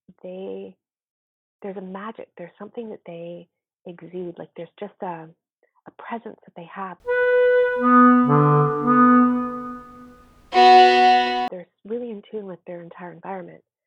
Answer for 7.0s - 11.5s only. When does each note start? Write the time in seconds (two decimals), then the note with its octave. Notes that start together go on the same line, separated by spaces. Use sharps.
7.07 B4
7.79 B3
8.26 D3
8.81 B3
10.53 B3 F#4